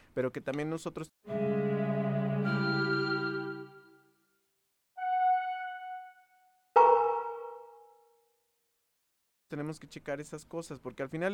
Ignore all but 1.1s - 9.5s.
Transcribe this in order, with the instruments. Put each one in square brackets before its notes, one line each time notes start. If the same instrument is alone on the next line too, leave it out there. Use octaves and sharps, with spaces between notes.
[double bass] C#3 G3 [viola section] G#3 [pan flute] E5
[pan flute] E4 [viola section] G4 [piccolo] F6
[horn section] F#5
[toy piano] A#4 B4 G#5 A#5 C#6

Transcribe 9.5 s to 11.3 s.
tenemos que checar esas cosas, porque al final